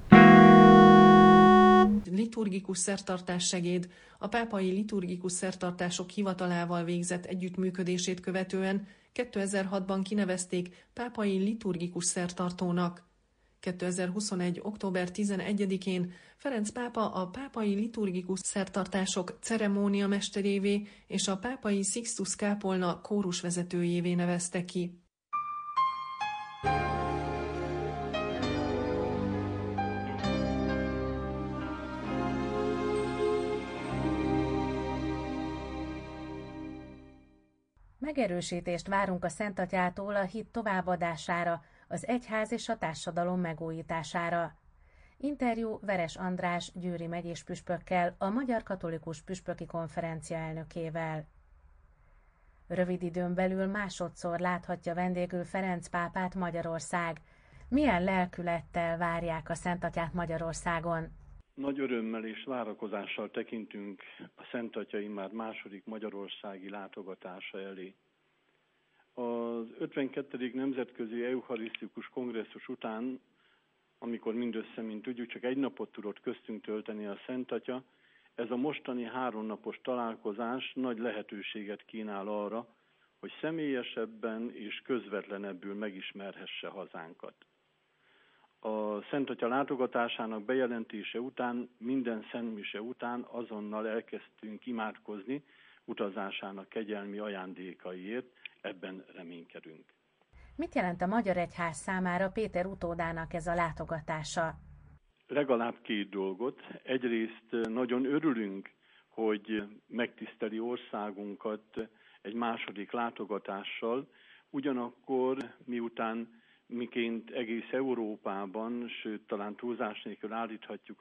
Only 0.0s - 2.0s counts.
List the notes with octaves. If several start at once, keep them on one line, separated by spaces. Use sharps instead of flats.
E3 G#3 A#3 F#4 A#4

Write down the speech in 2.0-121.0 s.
liturgikus szertartás segéd, a pápai liturgikus szertartások hivatalával végzett együttműködését követően 2006-ban kinevezték pápai liturgikus szertartónak. 2021. október 11-én Ferenc pápa a pápai liturgikus szertartások ceremónia mesterévé és a pápai Sixtus kápolna kórusvezetőjévé nevezte ki. Megerősítést várunk a Szentatyától a hit továbbadására, az egyház és a társadalom megújítására. Interjú Veres András Győri megyés püspökkel, a Magyar Katolikus Püspöki Konferencia elnökével. Rövid időn belül másodszor láthatja vendégül Ferenc pápát Magyarország. Milyen lelkülettel várják a Szentatyát Magyarországon? Nagy örömmel és várakozással tekintünk a Szent Atya már második magyarországi látogatása elé. Az 52. Nemzetközi Eucharisztikus Kongresszus után amikor mindössze, mint tudjuk, csak egy napot tudott köztünk tölteni a Szent Atya, ez a mostani háromnapos találkozás nagy lehetőséget kínál arra, hogy személyesebben és közvetlenebbül megismerhesse hazánkat. A Szent Atya látogatásának bejelentése után, minden szentmise után azonnal elkezdtünk imádkozni utazásának kegyelmi ajándékaiért, ebben reménykedünk. Mit jelent a Magyar Egyház számára Péter utódának ez a látogatása? Legalább két dolgot. Egyrészt nagyon örülünk, hogy megtiszteli országunkat egy második látogatással, ugyanakkor miután miként egész Európában, sőt talán túlzás nélkül állíthatjuk